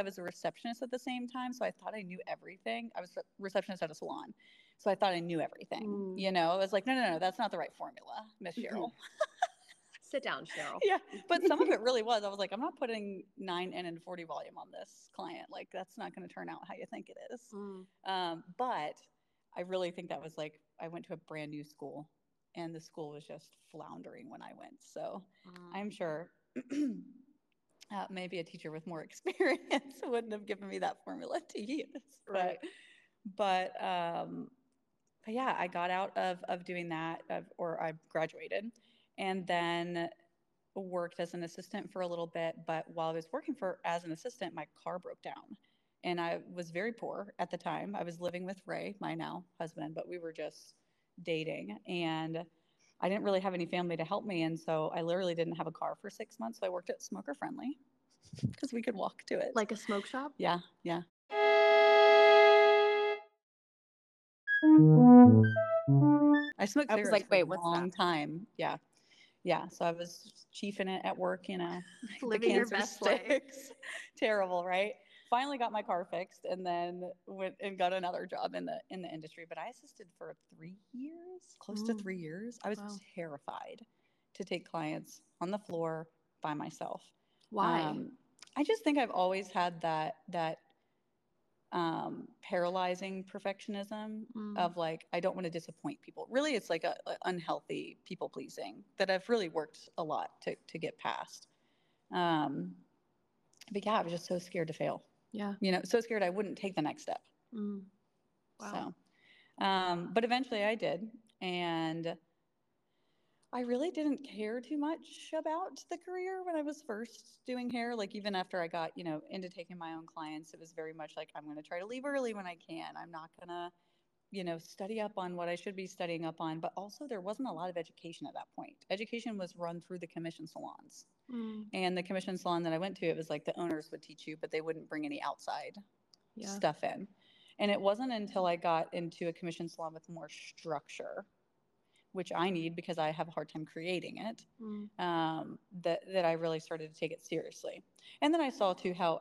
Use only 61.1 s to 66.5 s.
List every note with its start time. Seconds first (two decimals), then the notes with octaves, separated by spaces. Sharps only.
61.34 G#4 E5
64.47 G#6
64.62 D#4
64.78 D#3
64.96 B3
65.24 A2
65.43 G6
65.56 E5
65.87 C#3
66.01 D4
66.20 D4
66.33 A6